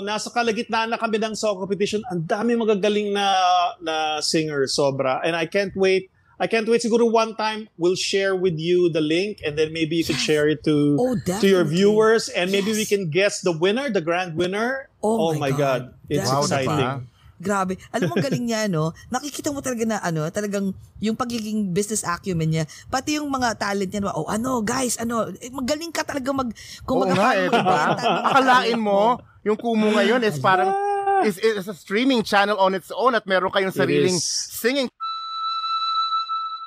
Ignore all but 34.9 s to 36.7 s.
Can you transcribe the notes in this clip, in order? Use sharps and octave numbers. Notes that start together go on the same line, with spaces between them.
E6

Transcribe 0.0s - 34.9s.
nasa kalagitnaan na kami ng song competition. Ang dami magagaling na na singers sobra. And I can't wait. I can't wait. Siguro one time we'll share with you the link and then maybe you could Yes. share it to Oh, to your viewers and maybe we Yes. can guess the winner, the grand winner. Oh Oh, my my God. God. It's Wow, exciting. Grabe. Alam mo, ang galing niya, no? Nakikita mo talaga na, ano, talagang yung pagiging business acumen niya. Pati yung mga talent niya, oh, ano, guys, ano, eh, magaling ka talaga mag, kung Oo nga eh, diba? Akalain mo, yung Kumu ngayon is parang, is, is a streaming channel on its own at meron kayong sariling singing